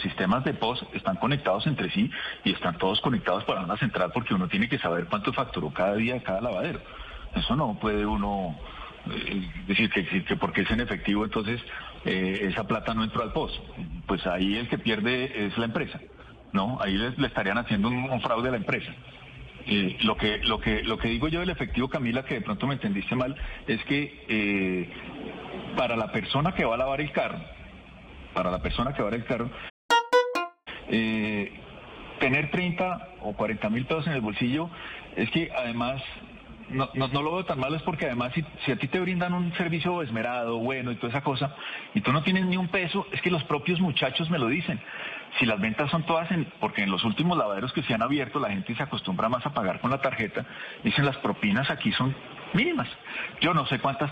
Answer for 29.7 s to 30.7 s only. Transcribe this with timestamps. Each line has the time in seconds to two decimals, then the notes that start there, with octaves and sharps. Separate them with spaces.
29.90 A#4
30.13 B4
30.35 F4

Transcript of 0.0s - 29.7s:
sistemas de POS están conectados entre sí y están todos conectados para una central porque uno tiene que saber cuánto facturó cada día cada lavadero. Eso no puede uno eh, decir que, que, porque es en efectivo entonces eh, esa plata no entró al POS. Pues ahí el que pierde es la empresa, ¿no? Ahí le, estarían haciendo un fraude a la empresa. Lo que lo que lo que digo yo del efectivo Camila que de pronto me entendiste mal es que eh, para la persona que va a lavar el carro para la persona que va a lavar el carro